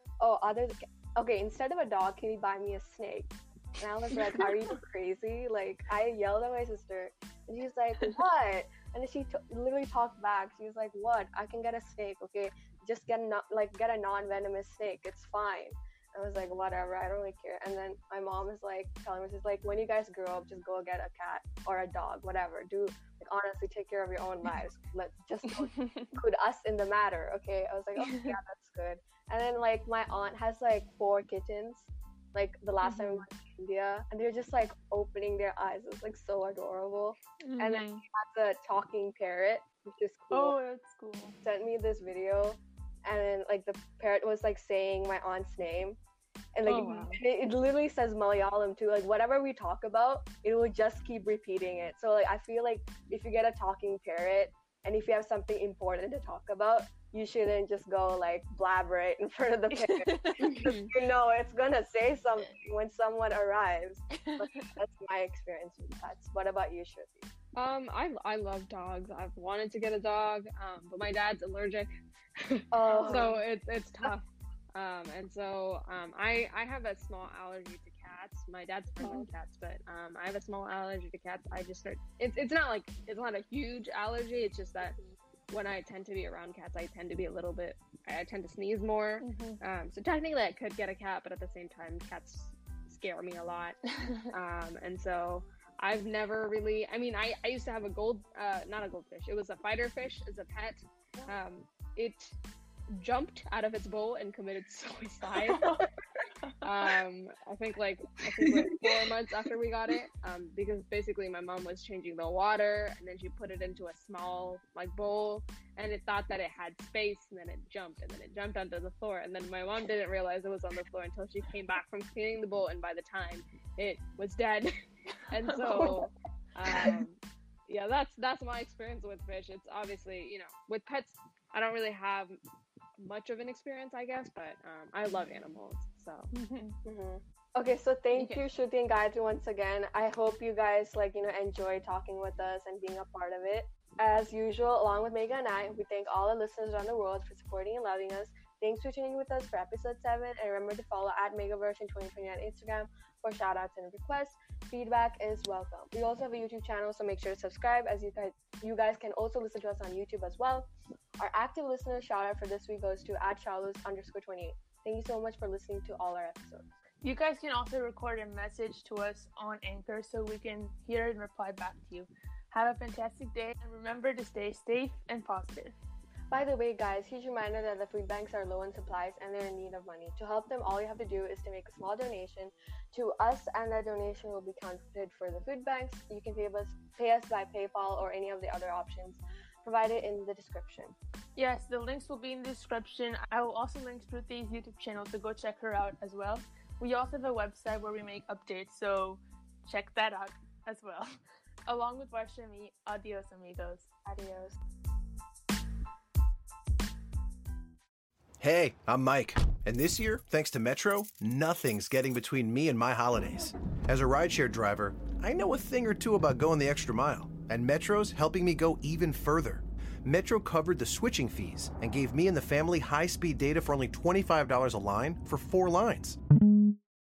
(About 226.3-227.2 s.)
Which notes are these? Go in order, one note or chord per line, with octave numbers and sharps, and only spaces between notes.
D3
A3
G#3